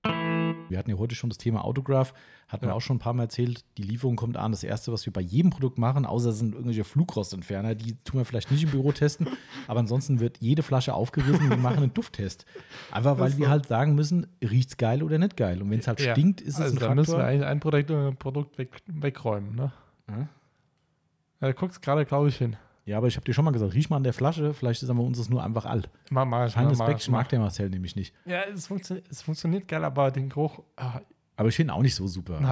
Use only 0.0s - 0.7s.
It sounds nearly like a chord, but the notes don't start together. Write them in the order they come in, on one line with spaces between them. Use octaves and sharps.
A3 E3 E4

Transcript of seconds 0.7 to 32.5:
Wir hatten ja heute schon das Thema Autograph, hatten wir Ja. auch schon ein paar Mal erzählt. Die Lieferung kommt an. Das erste, was wir bei jedem Produkt machen, außer es sind irgendwelche Flugrostentferner, die tun wir vielleicht nicht im Büro testen, aber ansonsten wird jede Flasche aufgerissen und wir machen einen Dufttest. Einfach weil wir halt sagen müssen, riecht's geil oder nicht geil. Und wenn es halt Ja. stinkt, ist es also ein da müssen wir eigentlich ein Produkt, äh, Produkt weg, wegräumen, ne? Ja. Ja, du guckst gerade, glaube ich, hin. Ja, aber ich habe dir schon mal gesagt, riech mal an der Flasche, vielleicht ist aber uns das nur einfach alt. Mal, mal, Kein mal, ich mag der Marcel nämlich nicht. Ja, es funktioniert, es funktioniert geil, aber den Geruch, ah, Aber ich finde ihn auch nicht so super. Na.